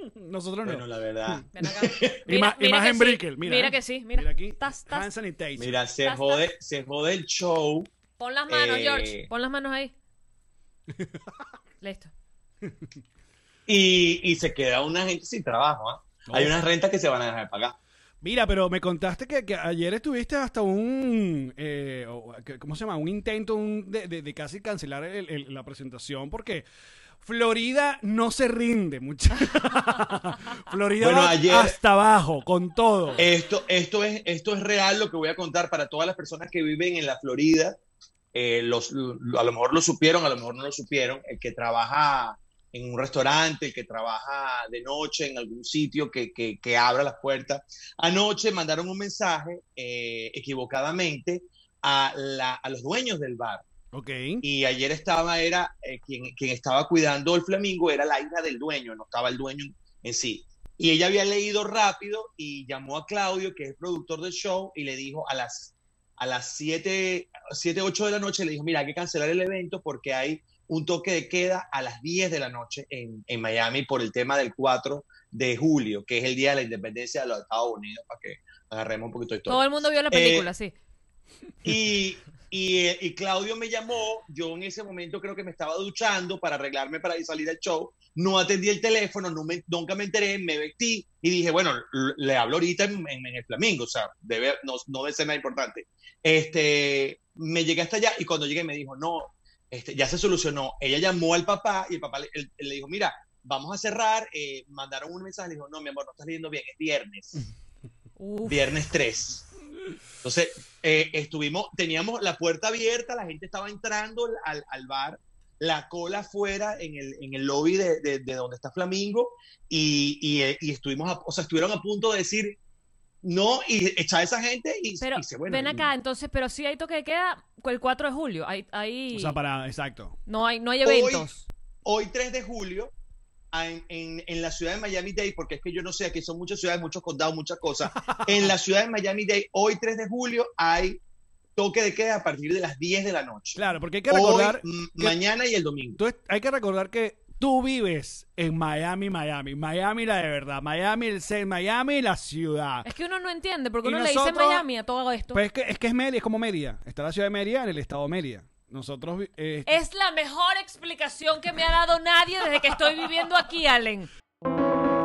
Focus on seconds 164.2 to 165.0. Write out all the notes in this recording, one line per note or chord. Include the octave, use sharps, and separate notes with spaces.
E3 C4
C#4
C4
C#4